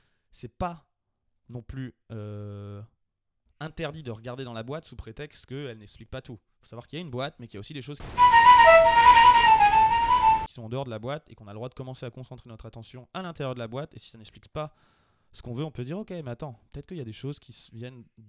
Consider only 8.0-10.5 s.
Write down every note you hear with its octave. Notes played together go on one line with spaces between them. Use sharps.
B5
A#5
B5
A#5
E5
A#5
A#5
B5
A#5
B5
A#5
A5
G#5
A5
A#5
A#5
B5
A5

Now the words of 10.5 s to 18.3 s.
qui sont en dehors de la boîte et qu'on a le droit de commencer à concentrer notre attention à l'intérieur de la boîte. Et si ça n'explique pas ce qu'on veut, on peut dire ok, mais attends, peut-être qu'il y a des choses qui viennent